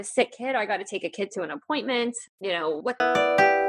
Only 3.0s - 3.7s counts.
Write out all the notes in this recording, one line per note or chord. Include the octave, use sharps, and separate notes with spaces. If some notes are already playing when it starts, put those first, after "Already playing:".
Already playing: B3 E4
D5
G4